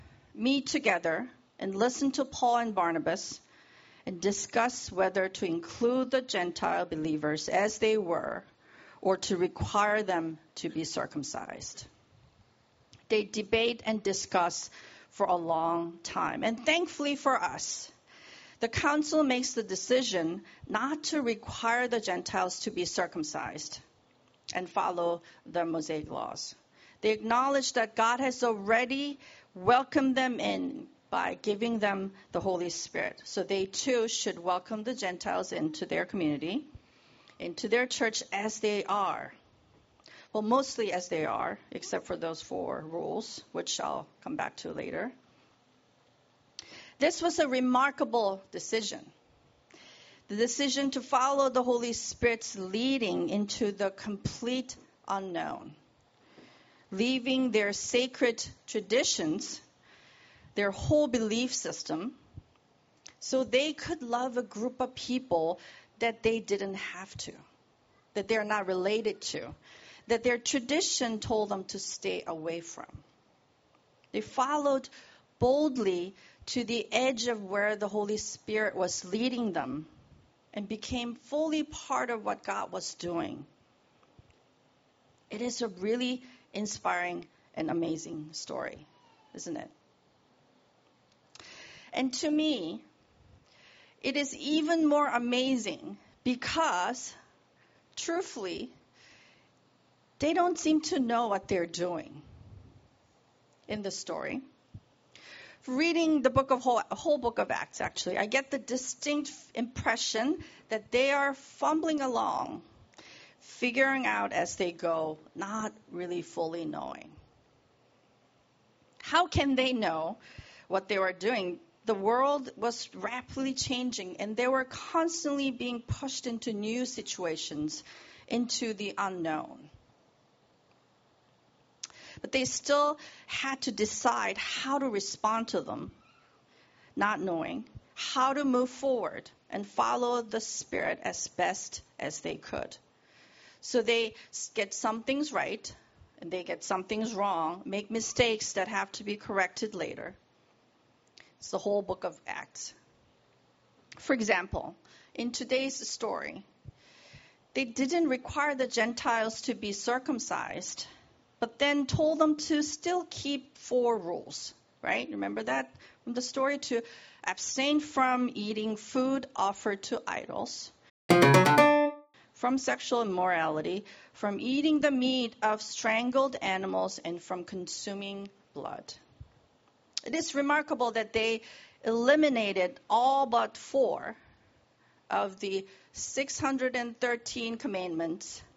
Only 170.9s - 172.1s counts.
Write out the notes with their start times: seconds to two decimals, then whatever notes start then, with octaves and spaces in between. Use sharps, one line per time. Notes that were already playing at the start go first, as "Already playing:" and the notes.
171.10 F3
171.22 C#3
171.34 F#3
171.46 D3
171.58 D4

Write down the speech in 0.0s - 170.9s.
meet together and listen to Paul and Barnabas and discuss whether to include the Gentile believers as they were or to require them to be circumcised. They debate and discuss for a long time. And thankfully for us, the council makes the decision not to require the Gentiles to be circumcised and follow the Mosaic laws. They acknowledge that God has already welcomed them in by giving them the Holy Spirit. So they too should welcome the Gentiles into their community, into their church as they are. Well, mostly as they are, except for those four rules, which I'll come back to later. This was a remarkable decision. The decision to follow the Holy Spirit's leading into the complete unknown leaving their sacred traditions, their whole belief system, so they could love a group of people that they didn't have to, that they're not related to, that their tradition told them to stay away from. They followed boldly to the edge of where the Holy Spirit was leading them and became fully part of what God was doing. It is a really inspiring and amazing story, isn't it? And to me, it is even more amazing because, truthfully, they don't seem to know what they're doing in the story. Reading the book of whole, whole book of Acts, actually, I get the distinct impression that they are fumbling along figuring out as they go, not really fully knowing. How can they know what they were doing? The world was rapidly changing, and they were constantly being pushed into new situations, into the unknown. But they still had to decide how to respond to them, not knowing how to move forward and follow the Spirit as best as they could. So they get some things right and they get some things wrong, make mistakes that have to be corrected later. It's the whole book of Acts. For example, in today's story, they didn't require the Gentiles to be circumcised, but then told them to still keep four rules, right? Remember that from the story? To abstain from eating food offered to idols,